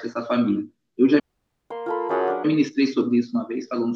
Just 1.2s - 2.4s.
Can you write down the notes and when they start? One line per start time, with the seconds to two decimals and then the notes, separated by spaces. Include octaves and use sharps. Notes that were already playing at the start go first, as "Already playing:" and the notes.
1.70 A#3 C6
1.86 F4 A4 B5
2.09 F#2 F#3 G#4 F#5
2.27 D4 A#4